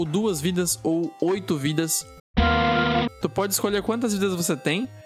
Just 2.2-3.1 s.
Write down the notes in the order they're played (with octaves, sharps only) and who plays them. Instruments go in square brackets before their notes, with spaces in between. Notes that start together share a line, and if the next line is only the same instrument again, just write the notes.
[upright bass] D#2 [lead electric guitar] A#3 B3 [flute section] F4 F5